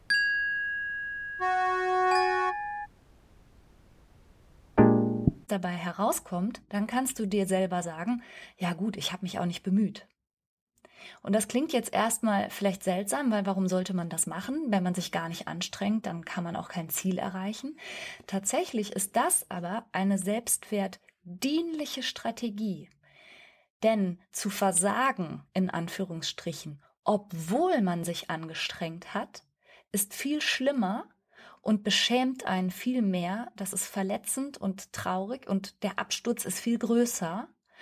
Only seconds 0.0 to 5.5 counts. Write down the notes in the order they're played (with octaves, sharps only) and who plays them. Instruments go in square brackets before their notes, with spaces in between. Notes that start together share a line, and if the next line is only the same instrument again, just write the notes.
[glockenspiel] G#6 F7
[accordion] F#4
[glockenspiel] G#5 A6
[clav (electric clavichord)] A#2 G#3 D4 G4 D5 G5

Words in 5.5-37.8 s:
dabei herauskommt, dann kannst du dir selber sagen, ja gut, ich habe mich auch nicht bemüht. Und das klingt jetzt erstmal vielleicht seltsam, weil warum sollte man das machen? Wenn man sich gar nicht anstrengt, dann kann man auch kein Ziel erreichen. Tatsächlich ist das aber eine selbstwertdienliche Strategie. Denn zu versagen, in Anführungsstrichen, obwohl man sich angestrengt hat, ist viel schlimmer und beschämt einen viel mehr. Das ist verletzend und traurig und der Absturz ist viel größer,